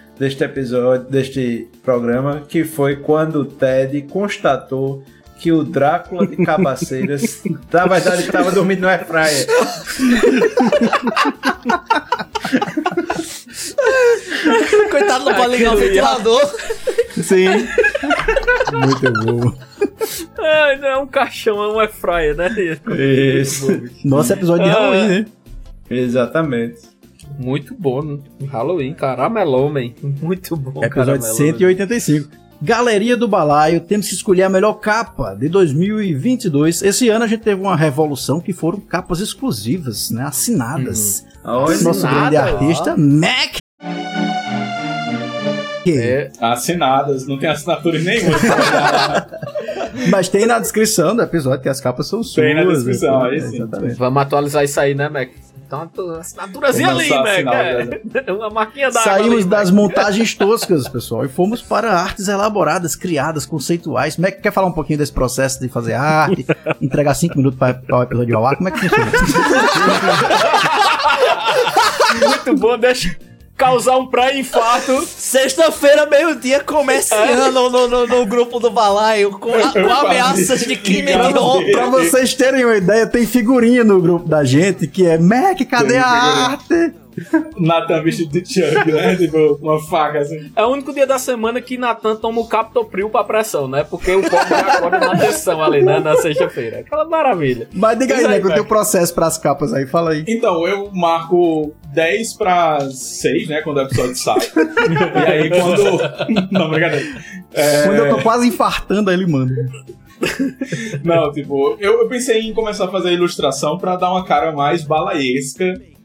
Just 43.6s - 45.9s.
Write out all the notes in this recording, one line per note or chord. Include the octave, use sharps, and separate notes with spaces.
F3 G#3 D4 F#5
F3 G#3 D4
B2 G#3 D4 F5
D#3 A#3 D4
B2 A#3 D4 D5
D3 G#3 D4